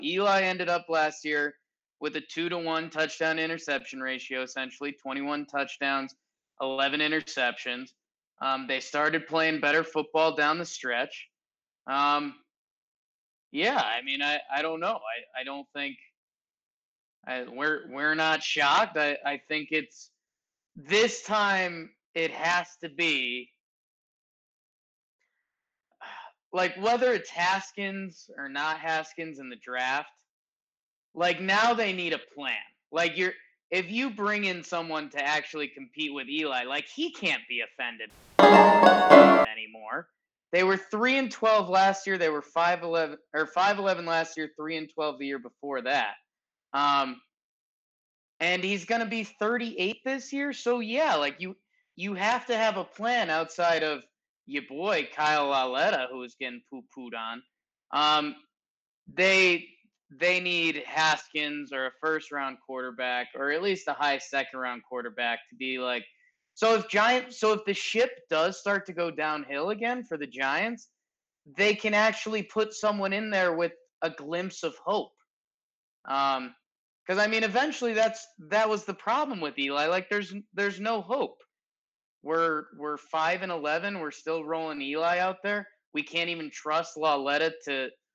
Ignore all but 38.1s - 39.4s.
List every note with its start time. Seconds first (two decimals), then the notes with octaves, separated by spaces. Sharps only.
38.39 G3 G#4
38.52 G#3 A5 A#5
38.83 C#5 F#5
39.10 G3 C#4 D4 F4 E5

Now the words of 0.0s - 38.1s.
Eli ended up last year with a 2 to 1 touchdown interception ratio essentially, 21 touchdowns, 11 interceptions. Um, they started playing better football down the stretch. Um, yeah, I mean, I, I don't know. I, I don't think I, we're we're not shocked. I, I think it's this time it has to be like whether it's Haskins or not Haskins in the draft. Like now they need a plan. Like you're if you bring in someone to actually compete with Eli, like he can't be offended